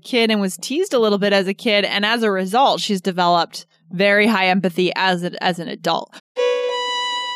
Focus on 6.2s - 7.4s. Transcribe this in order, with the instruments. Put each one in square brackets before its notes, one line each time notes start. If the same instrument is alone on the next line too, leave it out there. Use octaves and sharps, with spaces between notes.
[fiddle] B4 C#5
B5